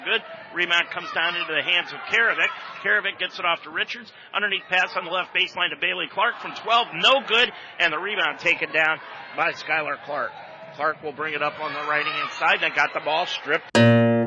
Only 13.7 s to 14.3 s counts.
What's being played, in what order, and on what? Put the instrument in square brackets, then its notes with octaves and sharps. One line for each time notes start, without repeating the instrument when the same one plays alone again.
[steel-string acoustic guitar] A#2